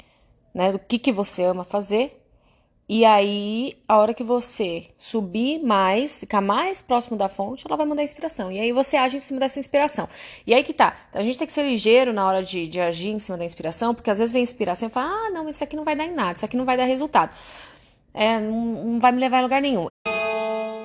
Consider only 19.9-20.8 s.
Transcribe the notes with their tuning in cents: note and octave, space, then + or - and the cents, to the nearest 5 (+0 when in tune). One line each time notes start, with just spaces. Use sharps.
A3 +0 G#4 +0 D#6 +0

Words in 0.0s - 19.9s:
né? Do que que você ama fazer e aí, a hora que você subir mais, ficar mais próximo da fonte, ela vai mandar inspiração. E aí você age em cima dessa inspiração. E aí que tá. A gente tem que ser ligeiro na hora de, de agir em cima da inspiração, porque às vezes vem inspiração e fala: ah, não, isso aqui não vai dar em nada, isso aqui não vai dar resultado. É, não, não vai me levar em lugar nenhum.